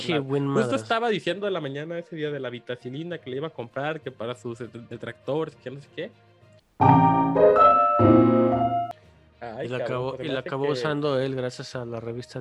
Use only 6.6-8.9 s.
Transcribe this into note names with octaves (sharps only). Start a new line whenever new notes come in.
A1 C3 G5 A#5 D6
G#4 B4 C5 D#5
D5 F5 E6
A#2 C4 D#4 E4 F#4
F5